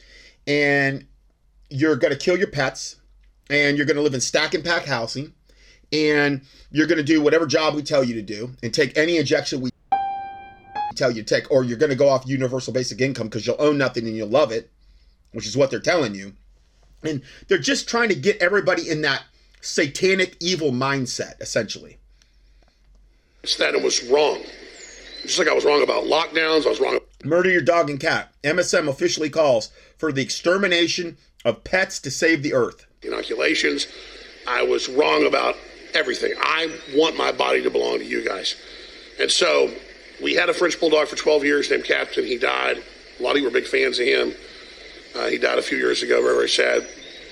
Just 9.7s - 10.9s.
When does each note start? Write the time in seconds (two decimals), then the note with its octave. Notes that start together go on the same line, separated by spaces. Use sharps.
9.92 G5
10.75 G#5